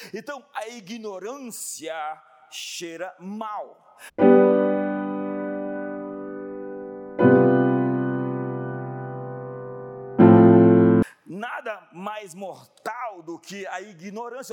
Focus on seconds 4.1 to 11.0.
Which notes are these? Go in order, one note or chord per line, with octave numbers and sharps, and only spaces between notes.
G3 B3 D4 G4 B4
C3 G3 B3 F4 B4
A2 F3 A3 C4 F4